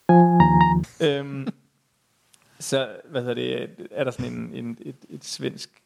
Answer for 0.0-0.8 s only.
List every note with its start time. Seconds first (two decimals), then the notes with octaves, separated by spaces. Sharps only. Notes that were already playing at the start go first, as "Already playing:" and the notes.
0.09 F3 G#5
0.40 D#2 A#5
0.61 A#5